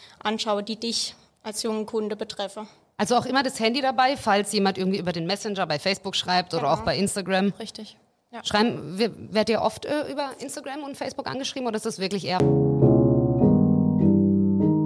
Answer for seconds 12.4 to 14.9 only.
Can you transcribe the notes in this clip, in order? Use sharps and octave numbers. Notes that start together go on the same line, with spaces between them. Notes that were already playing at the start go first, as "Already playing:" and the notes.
Already playing: E2 C#3 G#3 C#4
C#2 B2 G#3 C#4 E4
G2 D#3 G#3 B3 D#4
G2 E3 G3
D#3 G#3 D#4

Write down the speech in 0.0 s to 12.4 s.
anschauen, die dich als jungen Kunde betreffen. Also auch immer das Handy dabei, falls jemand irgendwie über den Messenger bei Facebook schreibt oder auch bei Instagram. Richtig. Ja. Schreiben, werdet ihr oft äh, über Instagram und Facebook angeschrieben oder ist das wirklich eher